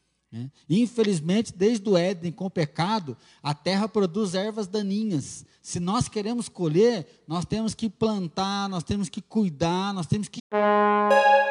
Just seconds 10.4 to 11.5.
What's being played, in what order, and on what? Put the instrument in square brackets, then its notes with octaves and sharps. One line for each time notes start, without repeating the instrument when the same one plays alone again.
[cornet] G#3
[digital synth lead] C#5 [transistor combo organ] G#5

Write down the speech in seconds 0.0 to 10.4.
Né? Infelizmente, desde o Éden com o pecado, a terra produz ervas daninhas. Se nós queremos colher, nós temos que plantar, nós temos que cuidar, nós temos que